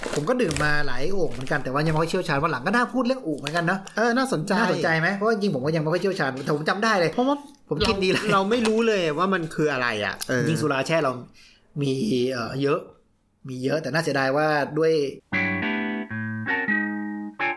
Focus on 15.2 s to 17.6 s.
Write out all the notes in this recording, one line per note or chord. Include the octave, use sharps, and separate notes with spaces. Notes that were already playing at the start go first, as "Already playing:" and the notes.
G2 F#3 D4 E4 G4 C#5
A3 B3 D4 E4 G4
A2
C4 C#4 F#4 A#4 A5
G#3 D#4
D4 F4 A4 C#5 G5 G#5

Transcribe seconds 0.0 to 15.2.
ผมก็ดื่มมาหลายโอ่งเหมือนกันแต่ว่ายังไม่ค่อยเชี่ยวชาญวันหลังก็น่าพูดเรื่องอู่เหมือนกันเนาะเออน่าสนใจน่าสนใจไหมเพราะว่าจริงๆผมก็ยังไม่ค่อยเชี่ยวชาญแต่ผมจำได้เลยเพราะว่าผมกินดีแล้วเราไม่รู้เลยว่ามันคืออะไรอะเออยิ่งสุราแช่เรามีเอ่อเยอะมีเยอะแต่น่าเสียดายว่าด้วย